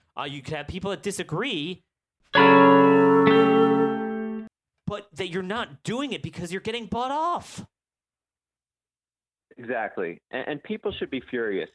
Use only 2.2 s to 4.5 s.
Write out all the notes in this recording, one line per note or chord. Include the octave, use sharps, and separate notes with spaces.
C#3 F#3 D4 A4 C#5 B5 F6
A3 G4